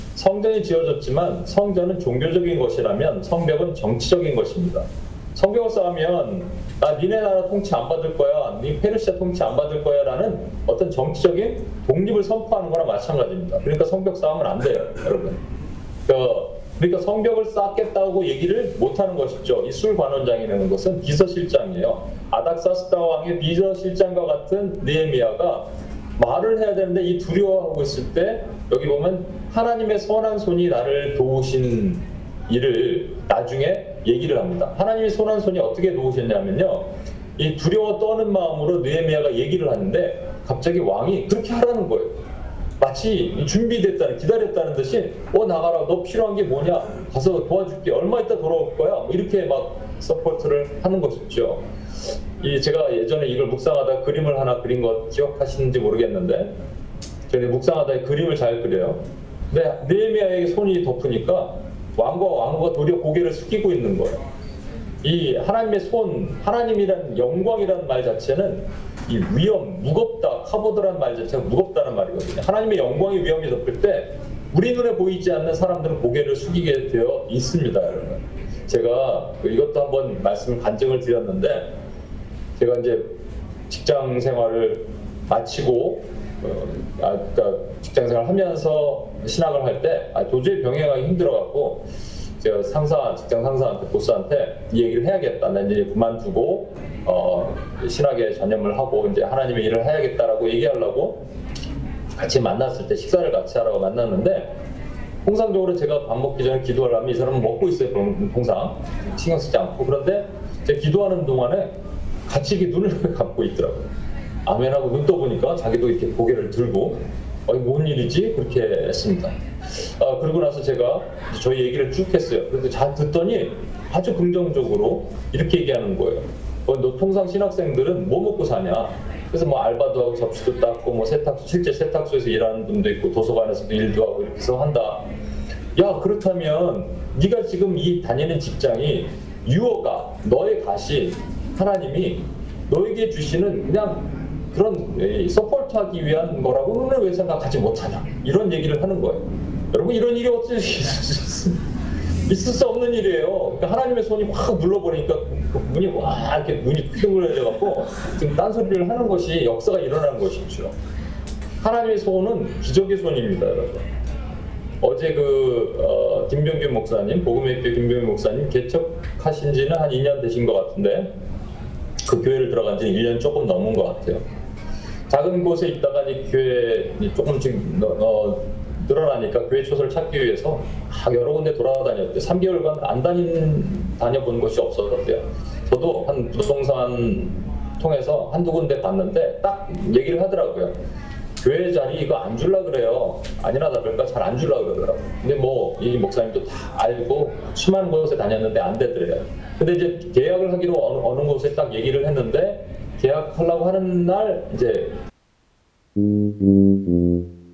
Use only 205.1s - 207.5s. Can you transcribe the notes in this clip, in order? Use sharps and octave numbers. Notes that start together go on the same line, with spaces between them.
G#2
G2
F2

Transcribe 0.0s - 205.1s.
성전이 지어졌지만 성전은 종교적인 것이라면 성벽은 정치적인 것입니다. 성벽을 쌓으면 나 니네 나라 통치 안 받을 거야, 니 페르시아 통치 안 받을 거야라는 어떤 정치적인 독립을 선포하는 거나 마찬가지입니다. 그러니까 성벽 쌓으면 안 돼요, 여러분. 그, 그러니까 성벽을 쌓겠다고 얘기를 못 하는 것이죠. 이 술관원장이라는 것은 비서실장이에요. 아닥사스다 왕의 비서실장과 같은 느헤미야가 말을 해야 되는데 이 두려워하고 있을 때 여기 보면 하나님의 선한 손이 나를 도우신 일을 나중에 얘기를 합니다. 하나님의 선한 손이 어떻게 도우셨냐면요. 이 두려워 떠는 마음으로 느헤미야가 얘기를 하는데 갑자기 왕이 그렇게 하라는 거예요. 마치 준비됐다는 기다렸다는 듯이 어 나가라 너 필요한 게 뭐냐 가서 도와줄게 얼마 있다 돌아올 거야 뭐 이렇게 막 support를 하는 것이죠. 이 제가 예전에 이걸 묵상하다 그림을 하나 그린 거 기억하시는지 모르겠는데 저희 묵상하다 그림을 잘 그려요. 근데 느헤미야에게 손이 덮으니까 왕과 왕후가 도리어 고개를 숙이고 있는 거예요. 이 하나님의 손, 하나님이란 영광이라는 말 자체는 이 위험, 무겁다, 카보드라는 말 자체가 무겁다는 말이거든요. 하나님의 영광이 위험이 덮을 때 우리 눈에 보이지 않는 사람들은 고개를 숙이게 되어 있습니다, 여러분. 제가 이것도 한번 말씀을 간증을 드렸는데 제가 이제 직장 생활을 마치고 어, 아, 그러니까 직장 생활 하면서 신학을 할때 아, 도저히 병행하기 힘들어갖고 제가 상사, 직장 상사한테 보스한테 이 얘기를 해야겠다. 난 이제 그만두고 어, 신학에 전념을 하고 이제 하나님의 일을 해야겠다라고 얘기하려고 같이 만났을 때 식사를 같이 하라고 만났는데 통상적으로 제가 밥 먹기 전에 기도를 하면 이 사람은 먹고 있어요. 통상 신경 쓰지 않고 그런데 제가 기도하는 동안에 같이 이렇게 눈을 감고 있더라고요. 아멘하고 눈 떠보니까 자기도 이렇게 고개를 들고 어, 이뭔 일이지? 그렇게 했습니다. 아, 그러고 나서 제가 저희 얘기를 쭉 했어요. 그래서 잘 듣더니 아주 긍정적으로 이렇게 얘기하는 거예요. 어, 너 통상 신학생들은 뭐 먹고 사냐? 그래서 뭐 알바도 하고 접시도 닦고 뭐 세탁소 실제 세탁소에서 일하는 분도 있고 도서관에서도 일도 하고 이렇게 해서 한다. 야 그렇다면 네가 지금 이 다니는 직장이 유어가 너의 가시 하나님이 너에게 주시는 그냥 그런 에, 서포트하기 위한 거라고는 왜 생각하지 못하냐 이런 얘기를 하는 거예요. 여러분 이런 일이 어떻게 있을 수 있- 있을 수 없는 일이에요. 그러니까 하나님의 손이 확 눌러버리니까 그 문이 와 이렇게 눈이 휘둥그레져 갖고 지금 딴소리를 하는 것이 역사가 일어나는 것이죠. 하나님의 손은 기적의 손입니다, 여러분. 어제 그 어, 김병균 목사님, 복음의 교회 김병균 목사님 개척하신 지는 한 2년 되신 것 같은데 그 교회를 들어간 지는 1년 조금 넘은 것 같아요. 작은 곳에 있다가 이 교회 조금씩 어, 어, 늘어나니까 교회 초소를 찾기 위해서 막 여러 군데 돌아다녔대요. 3개월간 안 다닌 다녀본 곳이 없었대요. 저도 한 부동산 통해서 한두 군데 봤는데 딱 얘기를 하더라고요. 교회 자리 이거 안 줄라 그래요. 아니나 다를까 잘 안 줄라 그러더라고요. 근데 뭐 이 목사님도 다 알고 수많은 곳에 다녔는데 안 되더래요. 근데 이제 계약을 하기로 어느, 어느 곳에 딱 얘기를 했는데 계약하려고 하는 날 이제